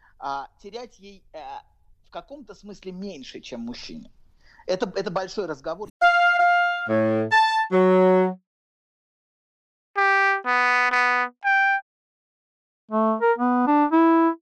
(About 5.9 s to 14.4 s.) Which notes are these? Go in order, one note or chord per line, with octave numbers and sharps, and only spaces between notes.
F5
F5
A2
A5
F#3
G4
B3
B3
G5
A3
A#4
B3
D4
E4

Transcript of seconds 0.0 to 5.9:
а, терять ей а, в каком-то смысле меньше, чем мужчине. Это, это большой разговор.